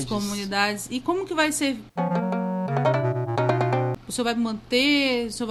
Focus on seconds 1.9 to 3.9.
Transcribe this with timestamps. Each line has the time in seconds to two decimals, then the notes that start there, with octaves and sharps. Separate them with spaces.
1.97 F3 B3 C#4
2.09 F3
2.15 A#3
2.21 F#3
2.32 A#3
2.68 C#3 A#3
2.77 B3
2.85 C3 C#4 D#4
2.94 D4 E4
3.02 B2
3.14 B2
3.26 A#2
3.37 B2 C#4 D#4
3.49 D#4 F4
3.61 D#4 F4
3.72 C4 D4